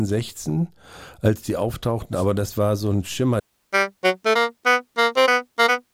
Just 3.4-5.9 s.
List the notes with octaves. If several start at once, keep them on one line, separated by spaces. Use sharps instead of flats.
G3
F#3
A3
A#3
B3
A#3
C4
B3
A#3
B3